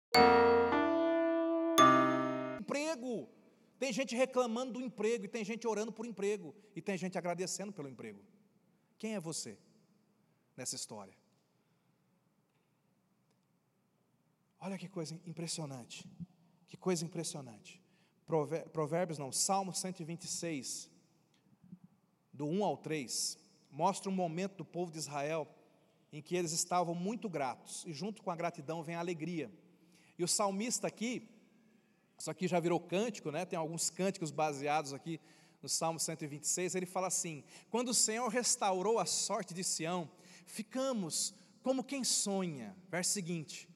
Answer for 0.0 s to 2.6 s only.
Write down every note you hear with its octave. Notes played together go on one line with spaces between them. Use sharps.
F2 A#3 A#4 F#5
D4 E4
C3 D#4 D6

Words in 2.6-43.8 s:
emprego. Tem gente reclamando do emprego, e tem gente orando por emprego, e tem gente agradecendo pelo emprego. Quem é você nessa história? Olha que coisa impressionante. Que coisa impressionante. Provérbios não, Salmo 126, do 1 ao 3, mostra um momento do povo de Israel em que eles estavam muito gratos, e junto com a gratidão vem a alegria. E o salmista aqui, isso aqui já virou cântico, né? tem alguns cânticos baseados aqui no Salmo 126, ele fala assim: Quando o Senhor restaurou a sorte de Sião, ficamos como quem sonha. Verso seguinte: